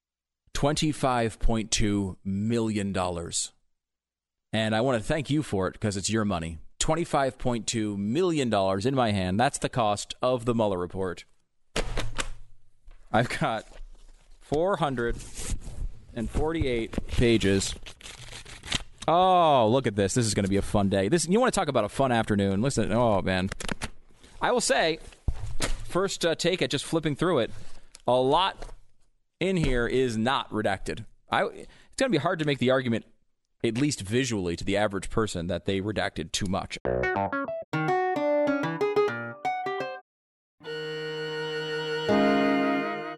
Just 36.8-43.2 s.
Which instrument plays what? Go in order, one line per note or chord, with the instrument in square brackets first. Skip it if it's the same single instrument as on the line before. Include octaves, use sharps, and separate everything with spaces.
[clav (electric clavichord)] B1
F#4
G2
C#4
E5
[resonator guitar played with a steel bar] D#3
F#4
D4
C#4
E3
G#4
G#4
A#2
F#5
G4
C5
[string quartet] D#3 A#4 F#6
[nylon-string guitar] G#3 [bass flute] C#4 [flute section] D#4 F4 F5